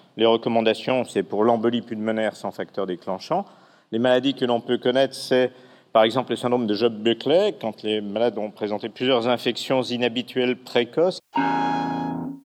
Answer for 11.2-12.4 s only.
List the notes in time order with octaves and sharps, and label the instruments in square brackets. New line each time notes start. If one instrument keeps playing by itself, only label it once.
[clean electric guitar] E2 C#4 A#5 [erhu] G#5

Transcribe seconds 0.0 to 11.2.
les recommandations, c'est pour l'embolie pulmonaire sans facteur déclenchant. Les maladies que l'on peut connaître, c'est par exemple, le syndrome de Job-Buckley, quand les malades ont présenté plusieurs infections inhabituelles précoces